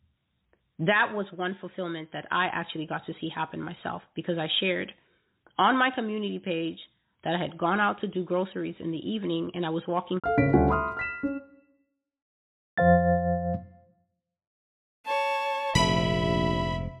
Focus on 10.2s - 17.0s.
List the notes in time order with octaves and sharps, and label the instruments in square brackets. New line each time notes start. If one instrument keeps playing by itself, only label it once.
[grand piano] A4 F5 F6
G#1 C#3 C#4 B6 D7
D2 G3 C#4 F4 F#5 G#5
E5 B5 C6 D#6 F6
F6 B6 E7
C#4
[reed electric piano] F2 F3 C5 F5 A6
[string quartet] C#5 A5
[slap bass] F1 G#2 C3 [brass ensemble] A#1 [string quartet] E5 [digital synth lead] B5